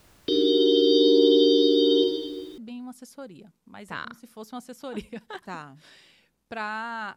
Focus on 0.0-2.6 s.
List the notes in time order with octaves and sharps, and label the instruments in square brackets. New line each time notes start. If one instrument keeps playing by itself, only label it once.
[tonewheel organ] D4 D#4 F#4 G4 A#4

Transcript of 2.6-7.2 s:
bem uma assessoria, mas Tá. é como se fosse uma assessoria Tá. para